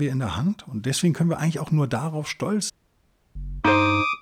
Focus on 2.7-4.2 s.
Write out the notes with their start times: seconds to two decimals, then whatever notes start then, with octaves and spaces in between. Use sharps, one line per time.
3.35 F#1
3.64 G2 D#4 C5 D6 D#6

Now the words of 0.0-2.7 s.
wir in der Hand und deswegen können wir eigentlich auch nur darauf stolz